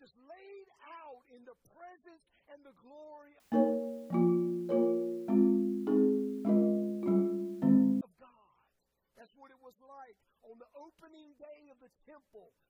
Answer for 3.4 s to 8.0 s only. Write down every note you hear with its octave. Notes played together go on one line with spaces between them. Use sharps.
A#3 D#4 A#4 C#5
F3 A#3 F4
A#3 F4 A#4 C#5
G#3 C4 F4
G#3 C4 D#4 G#4
G#3 C#4 F4 A#4 D#5
G3 C#4 F4
D#3 G#3 C4